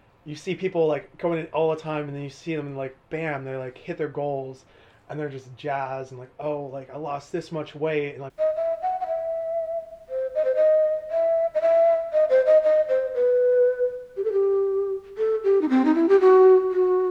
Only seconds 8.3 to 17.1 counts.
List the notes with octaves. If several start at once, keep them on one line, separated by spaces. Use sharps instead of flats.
D#5
E5
F#5
F#5
E5
C5
D#5
C5
D#5
E5
D#5
E5
D#5
C5
D#5
D#5
C5
B4
G4
A4
G4
A4
G4
D#4
C4
D#4
E4
G4
F#4
F#4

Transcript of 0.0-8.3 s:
you see people like going in all the time and then you see them and like bam they like hit their goals and they're just jazzed and like oh like I lost this much weight and I